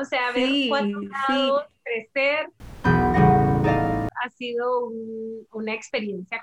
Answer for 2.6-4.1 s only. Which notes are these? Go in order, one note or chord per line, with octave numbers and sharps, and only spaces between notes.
E1 B1 B3 B5 G6
A1 C#3 G3 B3 F#5 A#6
D#4 A4 D5 D#5 F5